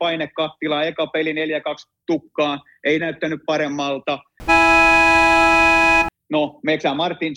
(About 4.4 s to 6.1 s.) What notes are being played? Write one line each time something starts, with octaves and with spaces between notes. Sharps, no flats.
E4 G#5